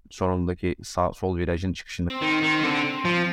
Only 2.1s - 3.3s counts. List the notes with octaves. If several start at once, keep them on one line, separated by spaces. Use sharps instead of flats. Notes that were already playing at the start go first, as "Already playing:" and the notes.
Already playing: C4
D#3
D#3
D3 C4
F3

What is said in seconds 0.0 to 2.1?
sonundaki sağ sol virajın çıkışında